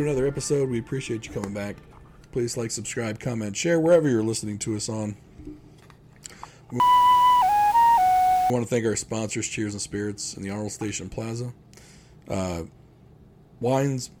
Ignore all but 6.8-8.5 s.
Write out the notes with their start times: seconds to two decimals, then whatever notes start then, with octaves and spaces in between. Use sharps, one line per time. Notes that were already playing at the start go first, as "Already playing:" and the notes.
Already playing: B5
7.42 F#5
7.49 G#5
7.73 A#5
7.98 F#5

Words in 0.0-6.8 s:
another episode. We appreciate you coming back. Please like, subscribe, comment, share wherever you're listening to us on. We